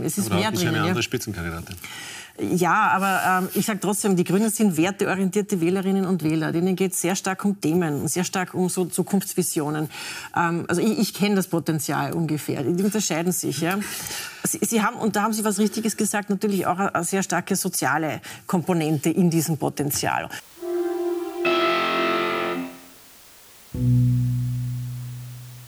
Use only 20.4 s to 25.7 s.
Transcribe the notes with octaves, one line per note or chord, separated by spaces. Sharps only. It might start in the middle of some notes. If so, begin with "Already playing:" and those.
E4 F4 G4
F2 E5
B1 B2